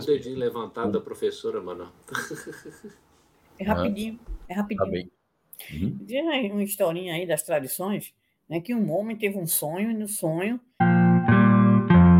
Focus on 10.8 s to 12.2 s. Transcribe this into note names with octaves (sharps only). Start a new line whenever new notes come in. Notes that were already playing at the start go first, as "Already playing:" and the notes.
Already playing: A#2 F3 G5
A#2 G3
F2 F3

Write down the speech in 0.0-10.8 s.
Olha o dedinho levantado da professora, mano. É rapidinho, é rapidinho. Tá bem. Uhum. Tem uma historinha aí das tradições né, que um homem teve um sonho e no sonho